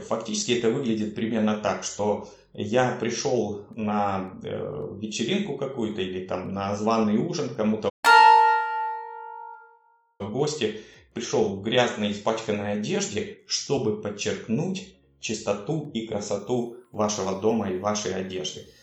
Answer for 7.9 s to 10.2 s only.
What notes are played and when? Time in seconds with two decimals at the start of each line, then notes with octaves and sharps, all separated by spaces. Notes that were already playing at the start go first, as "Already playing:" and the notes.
8.05 A#4 A5